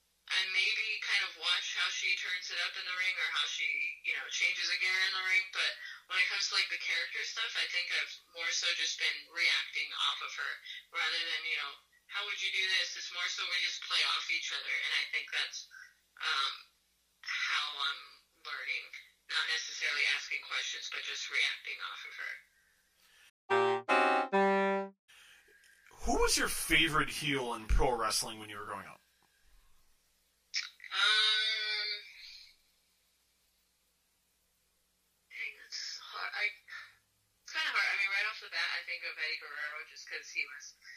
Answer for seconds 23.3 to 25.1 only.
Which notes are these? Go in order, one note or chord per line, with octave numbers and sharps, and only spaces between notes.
A#2 G4
C4 C#4 D#4 F#4 G4
G3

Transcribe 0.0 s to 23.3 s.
I maybe kind of watch how she turns it up in the ring or how she, you know, changes a gear in the ring. But when it comes to like the character stuff, I think I've more so just been reacting off of her rather than, you know, how would you do this? It's more so we just play off each other, and I think that's um, how I'm learning. Not necessarily asking questions, but just reacting off of her.